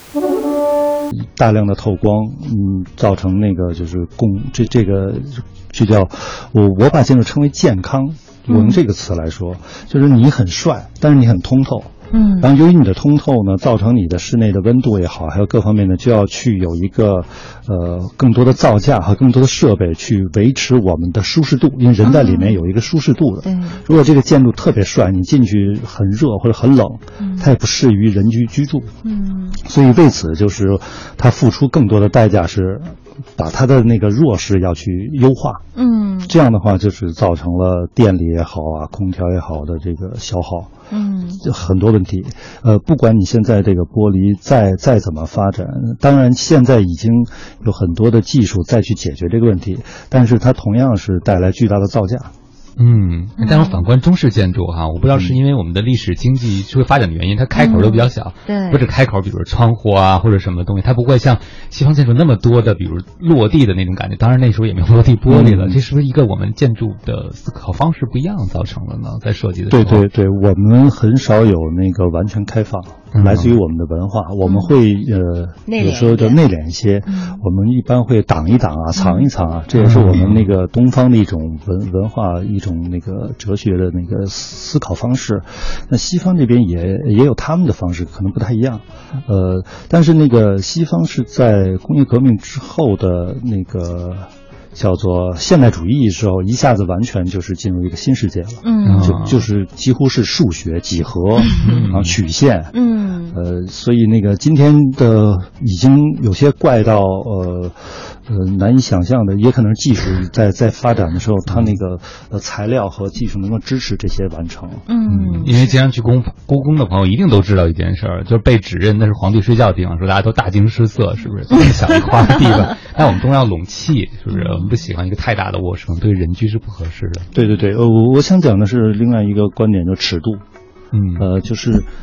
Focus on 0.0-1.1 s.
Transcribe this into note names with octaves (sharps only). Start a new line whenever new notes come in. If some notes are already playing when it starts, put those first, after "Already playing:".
D4
F#4
C#4
A4
D4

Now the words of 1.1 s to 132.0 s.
大量的透光，嗯，造成那个就是供这这个就叫我我把建筑称为健康。用这个词来说，就是你很帅，但是你很通透。嗯，然后由于你的通透呢，造成你的室内的温度也好，还有各方面呢，就要去有一个，呃，更多的造价和更多的设备去维持我们的舒适度，因为人在里面有一个舒适度的。嗯，如果这个建筑特别帅，你进去很热或者很冷，它也不适于人居居住。嗯，所以为此就是他付出更多的代价是。把它的那个弱势要去优化，嗯，这样的话就是造成了电力也好啊，空调也好的这个消耗，嗯，就很多问题。呃，不管你现在这个玻璃再再怎么发展，当然现在已经有很多的技术再去解决这个问题，但是它同样是带来巨大的造价。嗯，但是反观中式建筑哈，我不知道是因为我们的历史经济社会发展的原因，它开口都比较小，对，或者开口，比如窗户啊或者什么东西，它不会像西方建筑那么多的，比如落地的那种感觉。当然那时候也没有落地玻璃了，这是不是一个我们建筑的思考方式不一样造成了呢？在设计的时候，对对对，我们很少有那个完全开放。来自于我们的文化，我们会呃有时候就内敛一些，我们一般会挡一挡啊，藏一藏啊，这也是我们那个东方的一种文文化一种那个哲学的那个思考方式。那西方这边也也有他们的方式，可能不太一样。呃，但是那个西方是在工业革命之后的那个。叫做现代主义时候，一下子完全就是进入一个新世界了。嗯，就就是几乎是数学、几何然后、曲线。嗯，呃，所以那个今天的已经有些怪到呃呃难以想象的，也可能是技术在在发展的时候，它那个呃材料和技术能够支持这些完成。嗯，因为经常去宫故宫的朋友一定都知道一件事儿，就是被指认那是皇帝睡觉的地方，说大家都大惊失色，是不是？这么小一块地方， 但我们中要拢气，是不是？我们不喜欢一个太大的卧室，对人居是不合适的。对对对，呃，我我想讲的是另外一个观点，就尺度。嗯，呃，就是